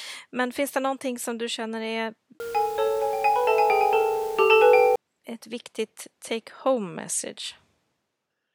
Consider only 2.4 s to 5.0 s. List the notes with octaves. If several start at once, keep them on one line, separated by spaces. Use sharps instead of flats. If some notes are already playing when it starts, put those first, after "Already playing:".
Already playing: A#4
A4 G#5
A4 C#5 A5
C#5 G#5
G5
C#5 G#5
B4 B5
A4 E5 A5
G#5
G#4 G5
G#5
A4 A#4 A5
A#4
G4 A4 A5
A4 A5
B4 G#5
G5